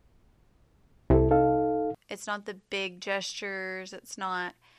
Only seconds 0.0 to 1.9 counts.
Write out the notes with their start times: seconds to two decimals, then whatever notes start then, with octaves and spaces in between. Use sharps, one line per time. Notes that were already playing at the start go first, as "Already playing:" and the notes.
1.10 C2 E4 A4
1.31 D#4 A4 F5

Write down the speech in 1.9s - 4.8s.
It's not the big gestures. It's not,